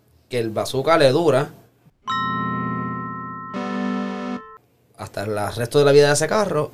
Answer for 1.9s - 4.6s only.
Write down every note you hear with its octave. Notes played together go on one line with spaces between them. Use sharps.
F2 B2 G#3 C6 E6 A#6
G3 B3 A4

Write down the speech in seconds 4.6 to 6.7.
hasta el resto de la vida de ese carro.